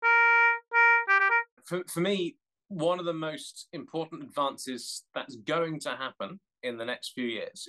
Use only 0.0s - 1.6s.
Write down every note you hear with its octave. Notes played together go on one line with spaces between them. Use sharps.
A#4
A#4
G4
G4
A#4